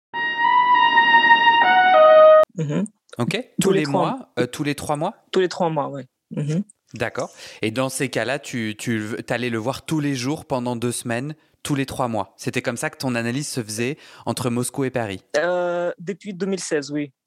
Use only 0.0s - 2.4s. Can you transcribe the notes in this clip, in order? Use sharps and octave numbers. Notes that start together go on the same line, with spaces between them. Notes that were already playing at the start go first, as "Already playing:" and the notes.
A#5
B5
A#5
F#5
D#5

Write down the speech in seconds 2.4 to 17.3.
Mhm. Ok. Tous, les, mois euh, Tous les trois mois? Tous les trois mois, oui. Mhm. D'accord. Et dans ces cas-là, tu, tu allais le voir tous les jours pendant deux semaines, tous les trois mois. C'était comme ça que ton analyse se faisait entre Moscou et Paris? Euh, Depuis 2016, oui.